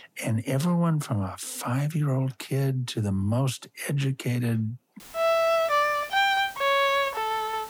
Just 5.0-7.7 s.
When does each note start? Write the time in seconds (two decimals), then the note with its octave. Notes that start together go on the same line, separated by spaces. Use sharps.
5.16 E5
5.71 D5
6.11 G5
6.58 C#5
7.15 A4